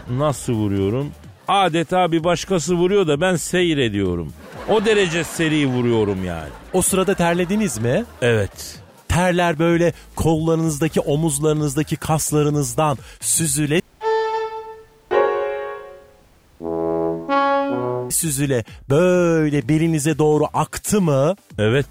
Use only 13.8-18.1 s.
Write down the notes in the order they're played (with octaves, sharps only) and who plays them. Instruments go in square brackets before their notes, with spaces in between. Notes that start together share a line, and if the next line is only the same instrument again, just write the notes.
[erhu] A4
[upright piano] F#4 G#4 A#4 C5 C#5
[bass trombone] E2
C#4
B2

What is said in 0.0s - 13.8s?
Nasıl vuruyorum? Adeta bir başkası vuruyor da ben seyrediyorum. O derece seri vuruyorum yani. O sırada terlediniz mi? Evet. Terler böyle kollarınızdaki omuzlarınızdaki kaslarınızdan süzüle